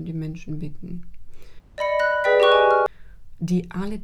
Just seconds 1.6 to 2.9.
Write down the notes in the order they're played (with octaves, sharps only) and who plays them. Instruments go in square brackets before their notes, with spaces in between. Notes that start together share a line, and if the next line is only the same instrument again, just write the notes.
[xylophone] D5 D#5 B5 C#7
B5 F#6 A#6
G#4 B4 D5 G5 B6
G4 D#5 G5 C#6 F#6
G#5
F6